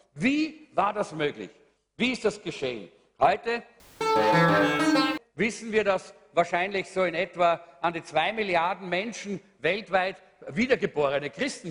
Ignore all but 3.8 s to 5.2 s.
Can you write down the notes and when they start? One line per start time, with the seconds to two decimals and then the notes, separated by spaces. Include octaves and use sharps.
4.01 A4
4.16 G#2
4.33 E3
4.48 G2
4.61 D3
4.79 D#4
4.95 C4